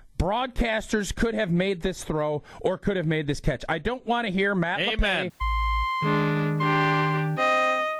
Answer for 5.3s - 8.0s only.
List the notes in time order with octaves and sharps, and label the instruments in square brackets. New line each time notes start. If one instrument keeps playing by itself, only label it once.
[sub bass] A1 [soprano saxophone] C6
[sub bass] D#3 [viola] G#3 D4
[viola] D4 G4 [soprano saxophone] C6
[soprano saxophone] C4 [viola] D#5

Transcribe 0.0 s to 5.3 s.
broadcasters could have made this throw or could have made this catch. I don't want to hear Matt Amen.